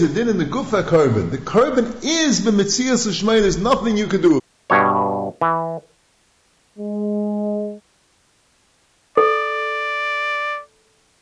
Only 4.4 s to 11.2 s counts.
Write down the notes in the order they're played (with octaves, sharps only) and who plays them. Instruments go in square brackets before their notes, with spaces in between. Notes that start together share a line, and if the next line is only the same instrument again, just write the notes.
[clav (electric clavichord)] G2 B2 C#5
E3
[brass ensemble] G#3
[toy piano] A4 [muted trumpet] D5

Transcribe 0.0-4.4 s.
a din in the gufa carbon. The carbon is the mitzias l'shmai. There's nothing you can do